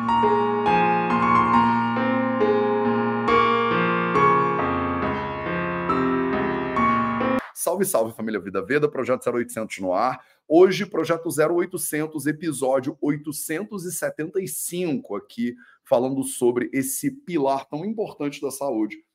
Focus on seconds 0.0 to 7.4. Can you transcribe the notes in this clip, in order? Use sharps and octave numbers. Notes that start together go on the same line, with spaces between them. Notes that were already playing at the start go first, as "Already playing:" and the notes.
Already playing: A#2 C#6
A#5
G#3
F3 G#5
A#2 C6
C#6
C6
A#2 A#5
C4
G#3
A#2
A#3 C#6
F3
C#3 C#6
F2
C#2
F3
C3 E6
C#2
A#2 C#6
C4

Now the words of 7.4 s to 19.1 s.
Salve, salve, família Vida Veda, projeto 0800 no ar. Hoje, projeto 0800, episódio 875, aqui, falando sobre esse pilar tão importante da saúde,